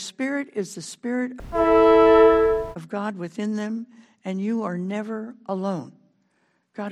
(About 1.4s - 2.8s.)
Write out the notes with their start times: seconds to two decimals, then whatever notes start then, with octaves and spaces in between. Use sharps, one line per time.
1.55 E4 A4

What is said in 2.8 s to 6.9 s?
of God within them, and you are never alone. God